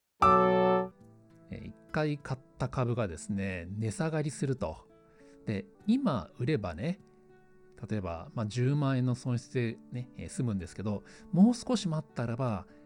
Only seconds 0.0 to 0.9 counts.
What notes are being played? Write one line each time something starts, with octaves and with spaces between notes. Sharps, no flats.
B1 F#3 A4 D6 E6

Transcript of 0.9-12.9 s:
一回買った株がですね、値下がりすると。で、今売ればね、例えば、まあ、10万円の損失でね、えー、済むんですけど、もう少し待ったらば、